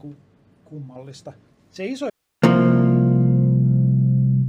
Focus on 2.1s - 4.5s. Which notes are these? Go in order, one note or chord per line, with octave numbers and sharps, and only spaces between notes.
C2 F3 A#3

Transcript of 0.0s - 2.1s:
kuin kummallista. Se iso